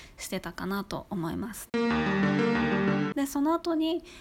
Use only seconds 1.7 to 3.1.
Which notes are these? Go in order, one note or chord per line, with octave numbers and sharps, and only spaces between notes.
A#3
D#2
G3
D3
A#3
D#2
G3
D3